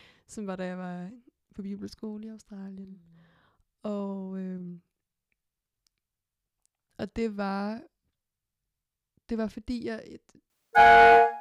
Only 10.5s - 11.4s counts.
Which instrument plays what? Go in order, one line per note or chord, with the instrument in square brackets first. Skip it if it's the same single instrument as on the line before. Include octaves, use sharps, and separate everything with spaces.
[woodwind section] A#3 A#4 F#5 G#5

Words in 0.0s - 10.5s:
som var da jeg var på bibelskole i Australien. Mm. Og, øhm, og det var, det var fordi, jeg,